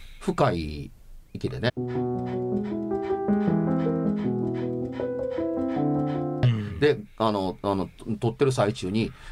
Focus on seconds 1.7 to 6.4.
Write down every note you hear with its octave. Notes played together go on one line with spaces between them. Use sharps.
B2
B2
F#3
F#3
G#3
E4
G4
G4
G#3
E3
C4
A#4
G#3
B2
E4
B3
C4
B4
C5
E4
C4
D3
C4
F4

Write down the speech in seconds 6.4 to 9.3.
うんで、あの、あの、取ってる最中に、